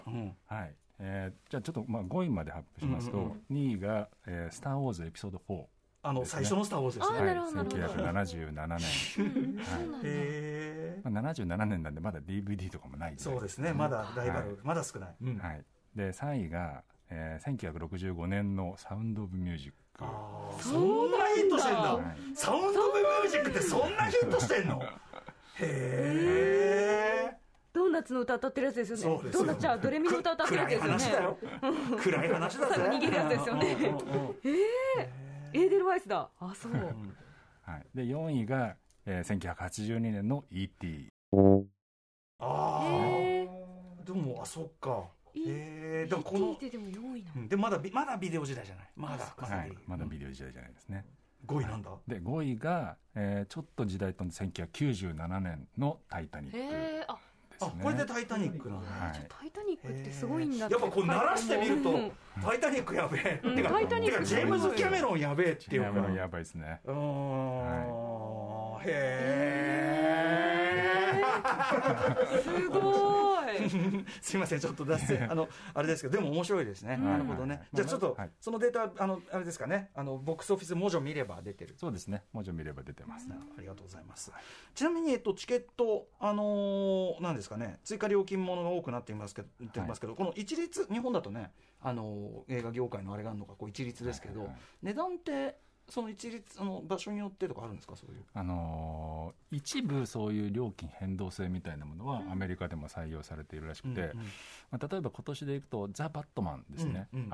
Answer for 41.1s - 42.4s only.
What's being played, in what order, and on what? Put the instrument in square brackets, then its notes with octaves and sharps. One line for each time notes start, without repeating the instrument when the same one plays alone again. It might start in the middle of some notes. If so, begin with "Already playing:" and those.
[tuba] G2